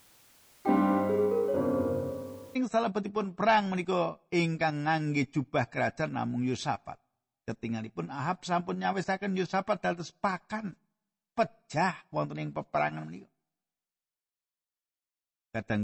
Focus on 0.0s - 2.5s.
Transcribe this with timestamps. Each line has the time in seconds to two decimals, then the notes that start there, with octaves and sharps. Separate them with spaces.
0.65 G2 G3 C4 D#4 G4 G5
1.09 G#4
1.31 A#4
1.48 C#5
1.53 G1 F2 C#3 C5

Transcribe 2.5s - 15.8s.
ing salebetipun perang menika ingkang ngangge jubah kerajaan namung Yosafat. Ketinggalipun Ahab sampun nyawisaken Yosafat dados pakan pecah wonten ing peperangan menika. Kadang